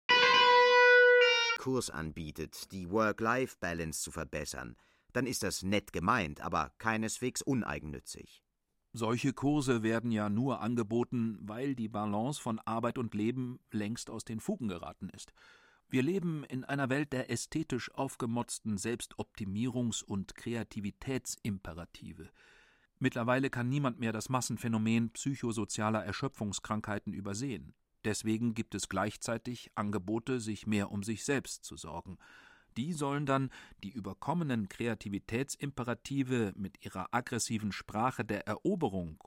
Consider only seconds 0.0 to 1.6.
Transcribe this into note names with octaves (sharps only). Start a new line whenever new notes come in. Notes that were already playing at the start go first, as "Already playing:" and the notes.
B4
C5
B4
A#4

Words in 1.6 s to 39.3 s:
Kurs anbietet, die Work-Life-Balance zu verbessern, dann ist das nett gemeint, aber keineswegs uneigennützig. Solche Kurse werden ja nur angeboten, weil die Balance von Arbeit und Leben längst aus den Fugen geraten ist. Wir leben in einer Welt der ästhetisch aufgemotzten Selbstoptimierungs- und Kreativitätsimperative. Mittlerweile kann niemand mehr das Massenphänomen psychosozialer Erschöpfungskrankheiten übersehen. Deswegen gibt es gleichzeitig Angebote, sich mehr um sich selbst zu sorgen. Die sollen dann die überkommenen Kreativitätsimperative mit ihrer aggressiven Sprache der Eroberung